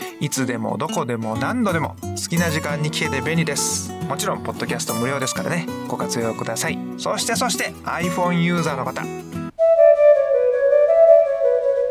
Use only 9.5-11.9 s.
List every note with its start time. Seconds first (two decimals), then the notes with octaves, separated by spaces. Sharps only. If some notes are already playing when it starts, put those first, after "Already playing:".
9.59 E5
9.77 D5
9.95 D5
10.15 C#5
10.33 B4
10.51 C#5
10.70 D5
10.88 E5
11.07 D5
11.25 C#5
11.43 B4
11.62 C#5
11.75 B4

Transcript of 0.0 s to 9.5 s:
いつでもどこでも何度でも好きな時間に聞けて便利です。もちろんポッドキャスト無料ですからね。ご活用ください。そしてそして iPhone ユーザーの方。